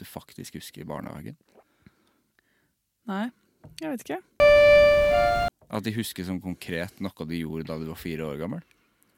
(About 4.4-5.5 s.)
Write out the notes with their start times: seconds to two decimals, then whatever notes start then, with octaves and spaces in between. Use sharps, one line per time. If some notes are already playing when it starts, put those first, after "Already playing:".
Already playing: D5
5.11 F5